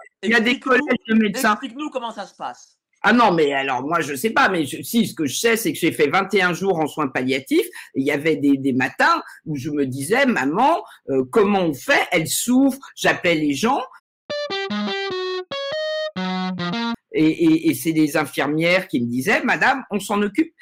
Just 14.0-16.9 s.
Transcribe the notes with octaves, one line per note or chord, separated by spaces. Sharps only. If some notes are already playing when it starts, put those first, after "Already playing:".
D5
G4
G#3
G4
F#4
C#5
D#5
F#3
F3
A#3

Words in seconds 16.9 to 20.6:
et, et, et c'est des infirmières qui me disaient, Madame, on s'en occupe.